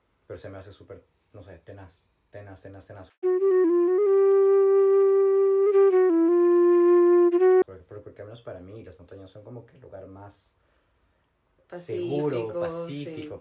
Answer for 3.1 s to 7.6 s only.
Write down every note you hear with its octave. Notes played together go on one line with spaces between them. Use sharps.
F#4
G4
F#4
E4
F4
F#4
G#4
G4
G#4
G4
F#4
E4
F4
F4
F#4